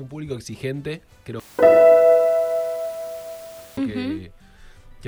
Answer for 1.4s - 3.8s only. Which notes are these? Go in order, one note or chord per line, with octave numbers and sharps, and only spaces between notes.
B4 E5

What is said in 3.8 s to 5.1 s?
que, que